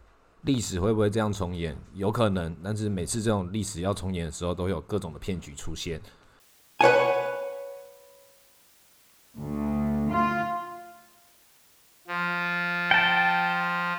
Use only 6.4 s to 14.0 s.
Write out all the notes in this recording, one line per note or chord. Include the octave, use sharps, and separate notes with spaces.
B4 C#5 F#5 G#5
D2
F4
F3
G5 A5